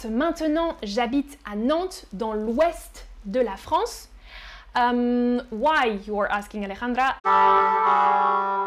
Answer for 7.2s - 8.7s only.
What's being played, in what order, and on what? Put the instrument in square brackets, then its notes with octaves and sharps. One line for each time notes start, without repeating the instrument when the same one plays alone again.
[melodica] G3 G4 A4
G3 G4 A4
A4
G3 F#4 G#4